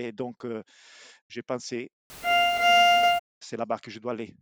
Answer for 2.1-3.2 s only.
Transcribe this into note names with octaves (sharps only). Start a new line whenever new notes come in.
F5
F5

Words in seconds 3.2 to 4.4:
c'est là-bas que je dois aller.